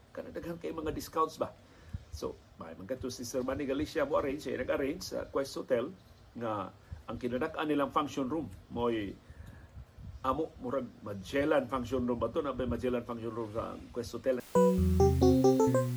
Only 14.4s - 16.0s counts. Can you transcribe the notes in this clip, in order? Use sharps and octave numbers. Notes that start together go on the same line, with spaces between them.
F#3 B4
E2
C3 G4
C4 F#4
C4 G4
A4
B2
C5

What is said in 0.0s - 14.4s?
Kana daghan kay mga discounts ba. So, may man si Sir Manny Galicia mo arrange, siya nag-arrange sa Quest Hotel nga ang kinadak-an nilang function room mo'y amo murag Magellan function room ba to? Na ba Magellan function room sa Quest Hotel.